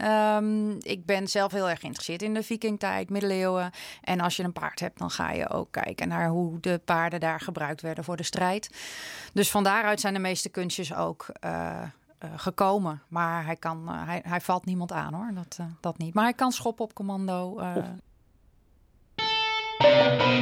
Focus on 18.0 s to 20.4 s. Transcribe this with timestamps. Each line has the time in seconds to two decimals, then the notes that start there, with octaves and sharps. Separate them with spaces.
19.19 A4
19.81 C3 D5 A#5
20.00 B3 G5
20.19 B2 A#4 C5 B5